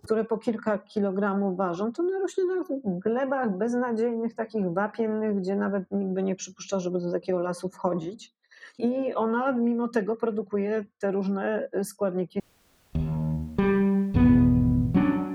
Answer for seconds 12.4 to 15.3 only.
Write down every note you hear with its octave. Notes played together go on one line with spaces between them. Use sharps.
D#2
G3
G#1 E2 B2 B3
F#3 C#4 D4